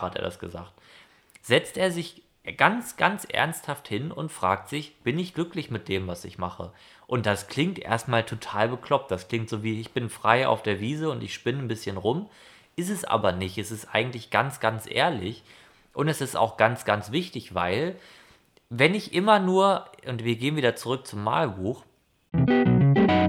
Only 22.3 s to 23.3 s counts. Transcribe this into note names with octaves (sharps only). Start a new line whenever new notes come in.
E2 C3
B3 G4
B2 F#3
C#3
G3 A3 C4 G4
F#2 D#4 D#5 F#5 B5